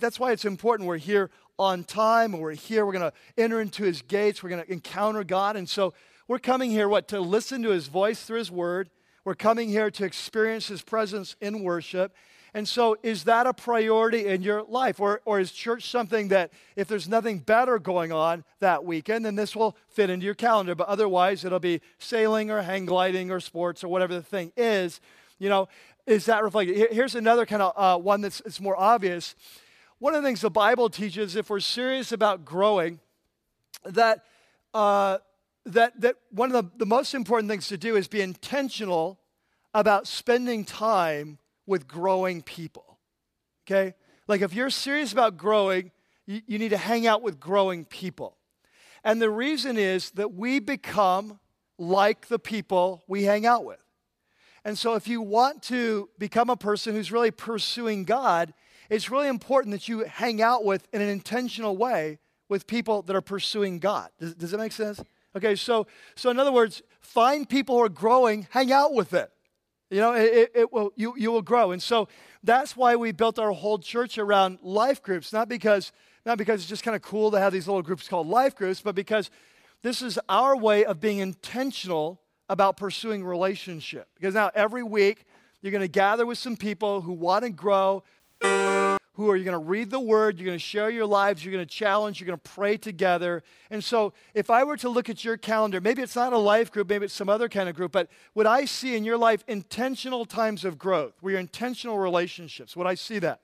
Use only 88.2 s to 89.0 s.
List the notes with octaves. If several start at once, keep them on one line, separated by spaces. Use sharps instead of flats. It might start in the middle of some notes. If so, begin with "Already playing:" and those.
G3 A#4
D4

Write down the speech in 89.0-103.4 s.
who are you going to read the word, you're going to share your lives, you're going to challenge, you're going to pray together. And so, if I were to look at your calendar, maybe it's not a life group, maybe it's some other kind of group, but would I see in your life intentional times of growth, where your intentional relationships? Would I see that?